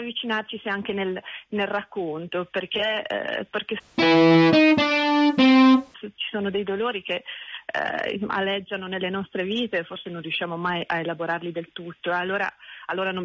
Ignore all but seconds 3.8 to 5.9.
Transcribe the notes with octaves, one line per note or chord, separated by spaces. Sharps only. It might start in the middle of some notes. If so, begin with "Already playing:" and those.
E4 B4
D#4
D4
C4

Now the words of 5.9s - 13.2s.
ci sono dei dolori che eh, aleggiano nelle nostre vite e forse non riusciamo mai a elaborarli del tutto. Allora, allora non